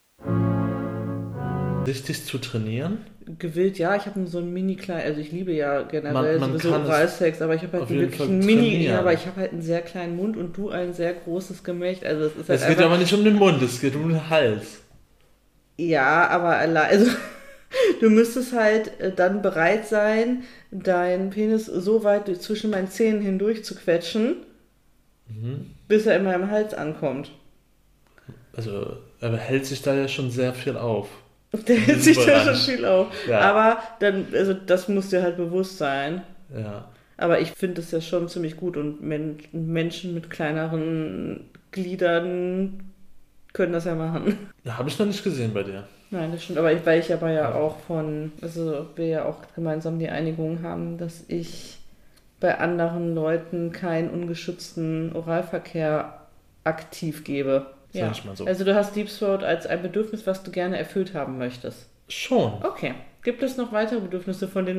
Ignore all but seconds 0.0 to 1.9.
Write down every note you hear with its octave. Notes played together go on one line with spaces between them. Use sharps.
A1 A2 F3 A3 C#4
F2 C#3 F#3 B3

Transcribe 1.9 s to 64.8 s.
richtig zu trainieren. Gewillt, ja, ich habe so ein mini klein, also ich liebe ja generell Man- man sowieso Oralsex, aber ich habe halt einen wirklich einen mini, trainieren. ja, aber ich habe halt einen sehr kleinen Mund und du ein sehr großes Gemächt, also es ist halt Es geht einfach, aber nicht um den Mund, es geht um den Hals. Ja, aber allein, also du müsstest halt äh, dann bereit sein, deinen Penis so weit zwischen meinen Zähnen hindurch zu quetschen, Mhm. bis er in meinem Hals ankommt. Also, er hält sich da ja schon sehr viel auf. Der hält sich da schon viel auf. Ja. Aber dann, also das muss dir halt bewusst sein. Ja. Aber ich finde es ja schon ziemlich gut und Men Menschen mit kleineren Gliedern können das ja machen. ja Habe ich noch nicht gesehen bei dir. Nein, das stimmt. Aber ich, weil ich aber ja Ja. auch von, also wir ja auch gemeinsam die Einigung haben, dass ich bei anderen Leuten keinen ungeschützten Oralverkehr aktiv gebe. Sag Ja. ich mal so. Also du hast Deep Throat als ein Bedürfnis, was du gerne erfüllt haben möchtest. Schon. Okay. Gibt es noch weitere Bedürfnisse, von denen